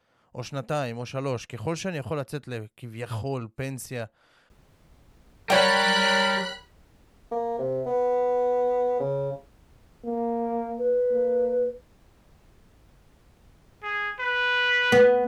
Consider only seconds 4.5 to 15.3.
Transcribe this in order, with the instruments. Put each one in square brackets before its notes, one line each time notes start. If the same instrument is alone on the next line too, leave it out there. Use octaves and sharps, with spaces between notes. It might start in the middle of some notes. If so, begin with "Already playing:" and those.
[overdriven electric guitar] G3 [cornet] A#4 [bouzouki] C#5 G5 [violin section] B5 F#6
[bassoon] A#3
C3
B3
C#3
[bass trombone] A#3
[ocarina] B4
[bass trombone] A#3
[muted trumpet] G#4
B4
[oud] B3